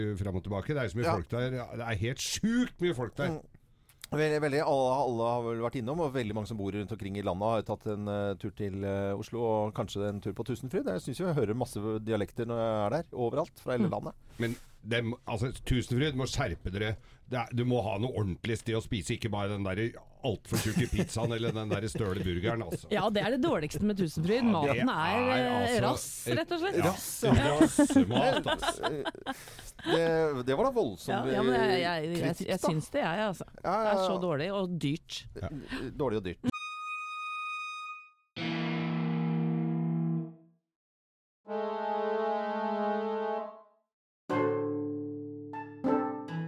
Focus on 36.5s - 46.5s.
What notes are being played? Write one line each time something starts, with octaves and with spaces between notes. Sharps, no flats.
D#6
E3 A#3
G#3 A3
A2 D3 A3 D4 F#4 C5
A5
C4 D4 A4
E3 E4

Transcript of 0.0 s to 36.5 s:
fram og tilbake. Det er så mye Ja. folk der. Det er helt sjukt mye folk der. Mm. Veldig, veldig, alle, alle har vel vært innom, og veldig mange som bor rundt omkring i landet har tatt en uh, tur til uh, Oslo, og kanskje en tur på Tusenfryd. Jeg syns jeg hører masse dialekter når jeg er der, overalt, fra hele landet. Men dem, altså, Tusenfryd må skjerpe dere. Det er, du må ha noe ordentlig sted å spise, ikke bare den der altfor tjukke pizzaen eller den der støle burgeren. Altså. Ja, det er det dårligste med Tusenfryd. Ja, Maten er, er eh, altså rass, rett og slett. Ja, rassemat, altså. Det, det var da voldsom Ja, ja, men jeg, jeg, jeg, kritikk, jeg syns det, jeg, altså. Ja, Det ja, er så dårlig og dyrt. Dårlig og dyrt.